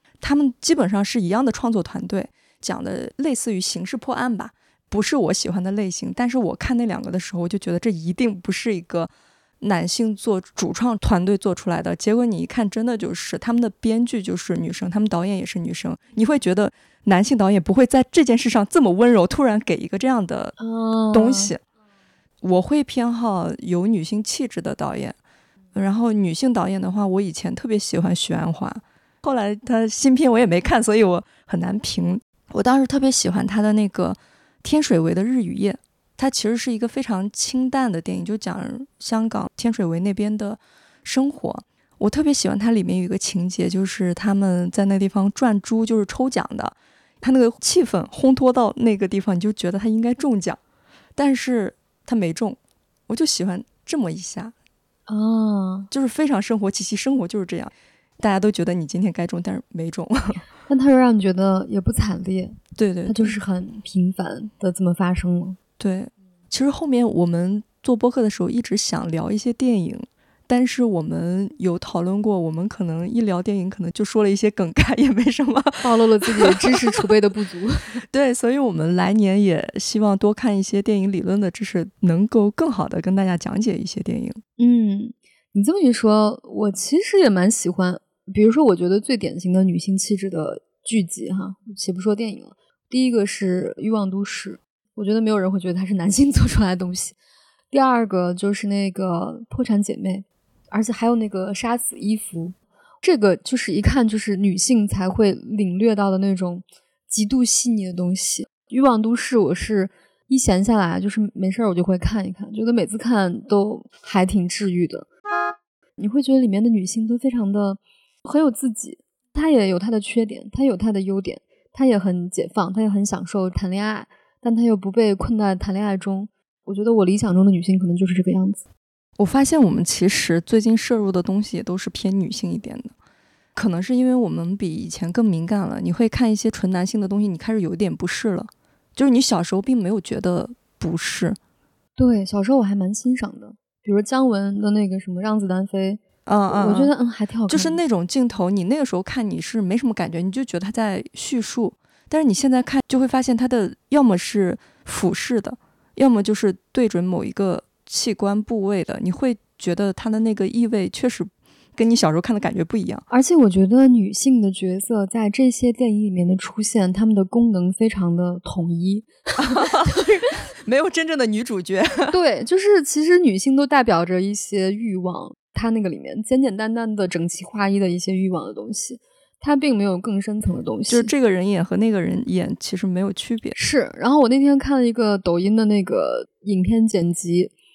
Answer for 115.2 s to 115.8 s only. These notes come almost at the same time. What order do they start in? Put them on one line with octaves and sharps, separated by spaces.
G#4 G#5 F4